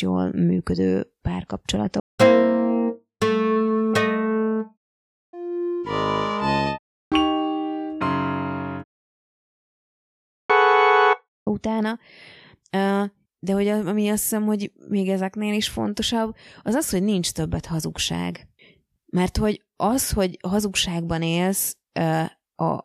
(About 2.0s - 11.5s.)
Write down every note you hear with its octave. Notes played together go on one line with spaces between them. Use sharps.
A#3 C4 E4
A3
A3 D#5
F4
G#1 G#3 A#4 D5 B5
C#2 D#5 A5
D#4 G4 C#6 F7
F#2 C#3 C6
G#4 A4 B4 F#5 C#6